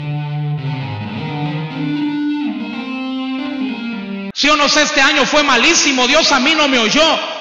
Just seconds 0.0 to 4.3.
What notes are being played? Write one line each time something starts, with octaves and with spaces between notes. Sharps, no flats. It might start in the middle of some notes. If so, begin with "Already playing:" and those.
Already playing: D3
C3
D3
C3
G#2
G#2
G2
D#3
D3
F3
D#3
C4
D4
D#4
D4
G#3
A#3
C4
D4
C4
G#3
A#3
G3